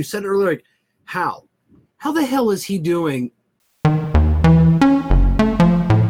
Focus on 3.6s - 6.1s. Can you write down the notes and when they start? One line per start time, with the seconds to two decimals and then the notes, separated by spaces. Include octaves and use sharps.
3.85 D#3
4.14 D#2
4.44 E3
4.81 C#4
5.10 F#1
5.39 A3
5.60 F3
5.90 A2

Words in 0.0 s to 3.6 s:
said earlier, like how how the hell is he doing